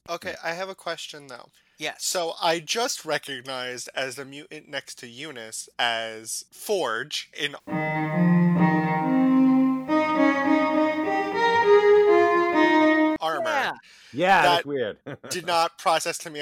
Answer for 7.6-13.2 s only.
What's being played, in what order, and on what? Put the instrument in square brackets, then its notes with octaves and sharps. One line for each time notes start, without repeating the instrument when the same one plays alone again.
[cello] D#3
F3
D#3
C4
D#4
C#4
D#4
D#4
G4
A#4
G#4
F4
D#4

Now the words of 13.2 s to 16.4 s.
armor. Yeah. yeah, That that's weird. Did not process to me.